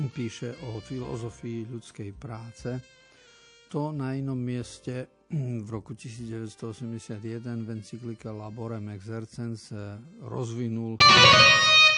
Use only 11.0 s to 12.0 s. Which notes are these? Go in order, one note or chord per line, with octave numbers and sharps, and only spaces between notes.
D5
F#4
B4
C#5
D#5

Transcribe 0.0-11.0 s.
píše o filozofii ľudskej práce, to na inom mieste v roku 1981 v encyklike Laborem Exercens rozvinul